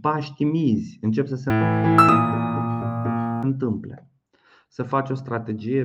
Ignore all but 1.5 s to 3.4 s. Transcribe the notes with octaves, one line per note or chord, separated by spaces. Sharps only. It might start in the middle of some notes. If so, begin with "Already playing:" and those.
Already playing: A2
E3
E3
E6
A#2 D#6
A#2
A#2
A#2
A#2